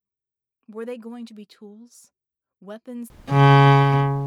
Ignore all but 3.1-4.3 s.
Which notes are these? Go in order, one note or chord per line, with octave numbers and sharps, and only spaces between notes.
C#3